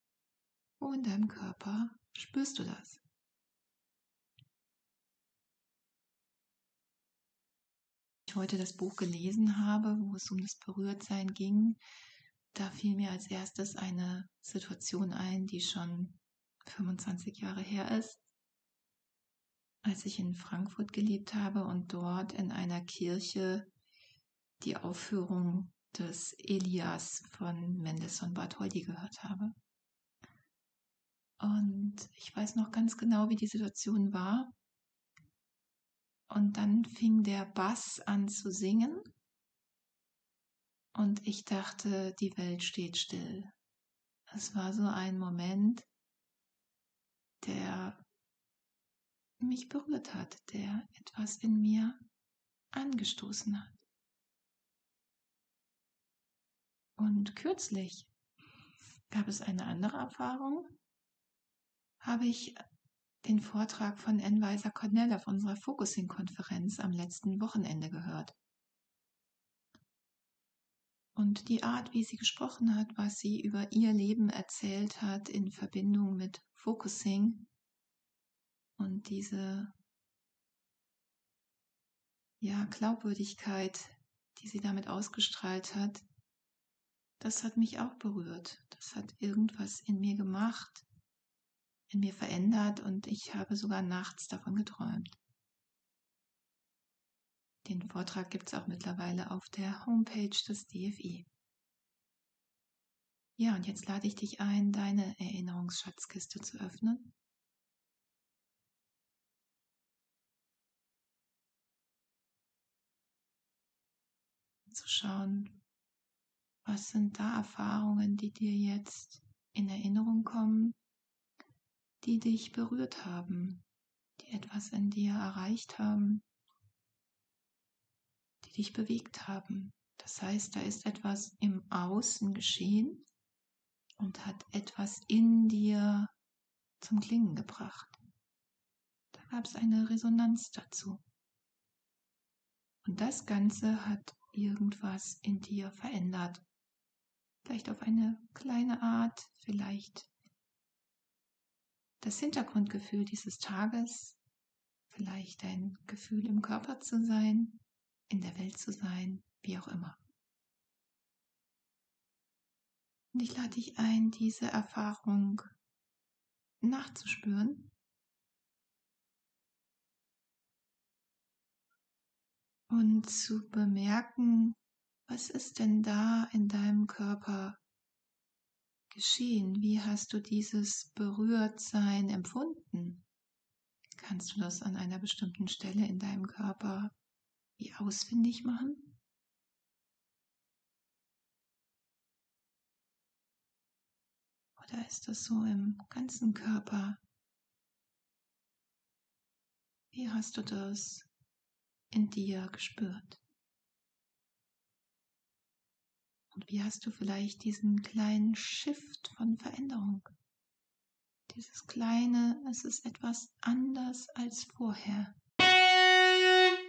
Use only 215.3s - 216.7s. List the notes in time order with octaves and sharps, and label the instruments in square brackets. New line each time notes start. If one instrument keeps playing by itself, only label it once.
[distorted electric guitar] F#4